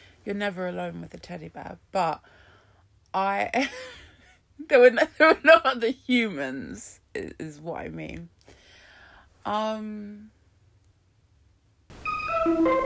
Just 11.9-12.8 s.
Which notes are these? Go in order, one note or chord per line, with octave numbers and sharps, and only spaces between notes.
D#6
E5
E4
C5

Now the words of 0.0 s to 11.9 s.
you're never alone with a teddy bear. But I, there were no, there were no other humans. Is, is what I mean. Um,